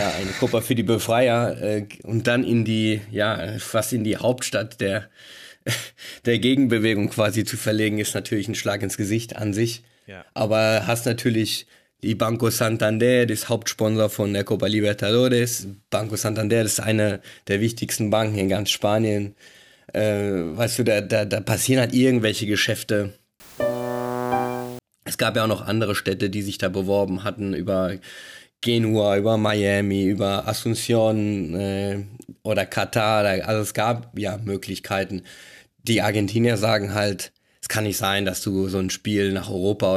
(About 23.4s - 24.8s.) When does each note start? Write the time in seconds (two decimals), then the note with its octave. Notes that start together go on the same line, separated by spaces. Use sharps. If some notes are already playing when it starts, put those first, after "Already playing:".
23.60 B2 D5
24.32 G5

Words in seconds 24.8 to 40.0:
es gab ja auch noch andere Städte, die sich da beworben hatten über Genua, über Miami, über Asunción äh, oder Katar. Also es gab ja Möglichkeiten. Die Argentinier sagen halt, es kann nicht sein, dass du so ein Spiel nach Europa